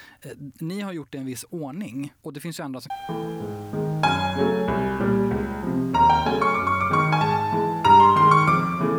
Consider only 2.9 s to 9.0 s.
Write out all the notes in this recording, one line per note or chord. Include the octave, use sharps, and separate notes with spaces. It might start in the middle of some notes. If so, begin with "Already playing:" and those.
Already playing: G5
E3 A3
G#2
D#3 G#3
F#2 G#5
C#3 F#3 A3
C2
A#2 G3
C#2
C3 F3
D#2 A#5
G5
C#3 F#3 A3 G#5
C#6
F#2 D6
C#6
D6
D#3 G#3 C#6
G#5
G#2 A5
E3 G#3
G2 A#5
C6
D#3 G#3 C6
C#6
F2 D6
C#3 E3 A3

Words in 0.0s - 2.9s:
Eh, ni har gjort det i en viss ordning och det finns ju andra som